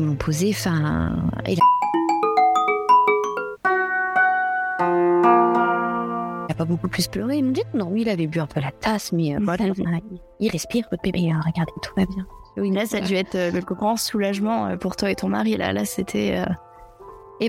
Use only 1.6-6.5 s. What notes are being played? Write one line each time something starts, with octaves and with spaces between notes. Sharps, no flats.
B5
G#5
E4
G#5
A4
F#5
D#6
G#4
B5
G#4
C#6
B4
F#4
F#5
F3
A#3
A#3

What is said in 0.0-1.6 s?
m'ont posé, enfin, il